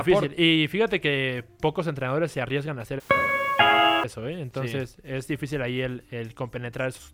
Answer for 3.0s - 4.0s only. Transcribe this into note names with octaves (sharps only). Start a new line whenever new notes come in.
C#5
E4 G#4 F5 G#5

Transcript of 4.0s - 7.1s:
eso, ¿eh? Entonces es difícil ahí el, el compenetrar a esos